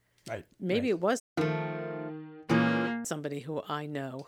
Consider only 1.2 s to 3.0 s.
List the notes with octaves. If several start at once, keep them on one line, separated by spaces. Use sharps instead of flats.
D#3 F3 A3
A#2 E3 G#3 A#3 C#4